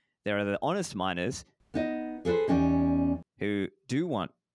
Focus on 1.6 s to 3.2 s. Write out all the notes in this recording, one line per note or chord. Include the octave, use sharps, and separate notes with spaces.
B3 D#4 D#5
G#4 A4 B4 C5
E2 G3 C#4 D#4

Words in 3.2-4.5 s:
who do want